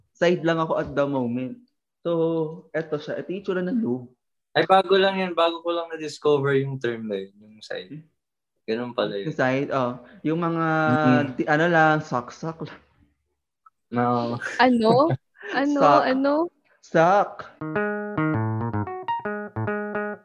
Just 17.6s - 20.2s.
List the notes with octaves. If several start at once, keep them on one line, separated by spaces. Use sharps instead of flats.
D#3
G#3
D#3
A2
A#2
G#2
F#4
A#5
G#3
A2
G#3
G#3